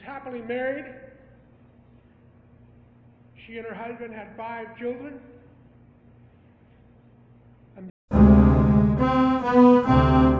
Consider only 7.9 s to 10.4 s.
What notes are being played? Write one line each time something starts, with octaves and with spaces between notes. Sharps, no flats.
D2 C3 G#3
C4
B3
D2 C3 C4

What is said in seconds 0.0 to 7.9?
happily married. She and her husband had five children. And